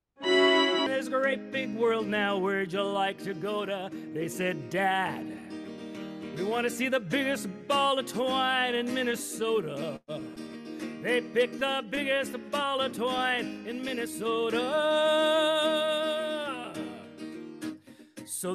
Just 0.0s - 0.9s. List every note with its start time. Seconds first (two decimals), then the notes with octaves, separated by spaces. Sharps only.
0.23 C#4 E4 F#4 B5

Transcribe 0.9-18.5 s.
this great big world now, where'd you like to go to? They said, Dad, we want to see the biggest ball of twine in Minnesota. They picked the biggest ball of twine in Minnesota. So